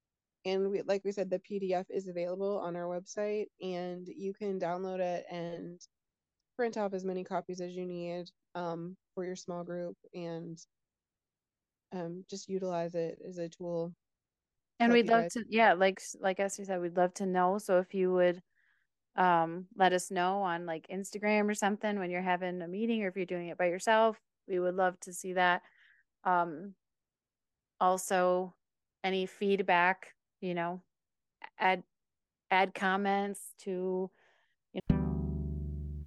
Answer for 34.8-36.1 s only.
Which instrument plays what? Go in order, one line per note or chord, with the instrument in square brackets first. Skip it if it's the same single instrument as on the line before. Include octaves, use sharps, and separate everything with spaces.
[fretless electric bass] D2 E3 G3 B3